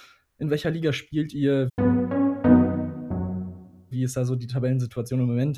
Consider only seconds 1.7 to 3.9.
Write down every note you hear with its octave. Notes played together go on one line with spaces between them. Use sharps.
G#2 F#3 B3
C#4
F#2 D#3 F#3 B3 D#4
F#2 F#3